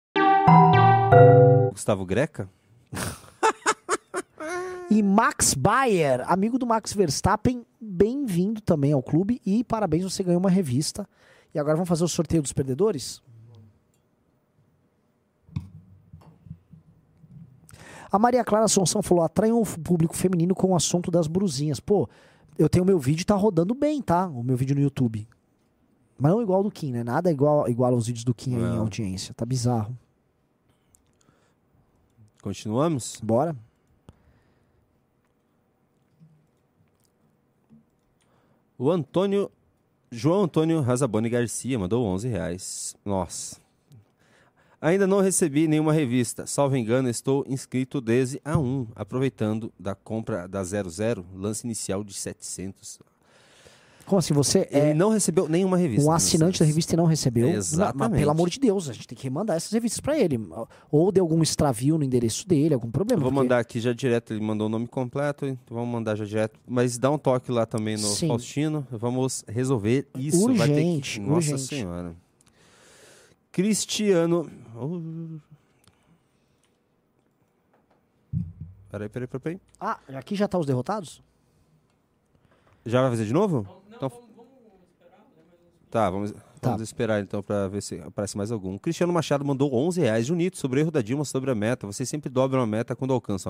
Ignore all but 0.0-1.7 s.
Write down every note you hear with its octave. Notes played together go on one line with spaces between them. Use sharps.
D#4 G4
E3 F#5 A#5 B5
A#2 G4
A#2 C#3 B4 F5